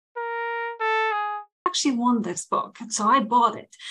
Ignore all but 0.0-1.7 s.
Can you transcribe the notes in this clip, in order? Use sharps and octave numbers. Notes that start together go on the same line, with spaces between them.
A#4
A4
G#4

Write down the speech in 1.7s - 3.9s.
actually want this book. So I bought it.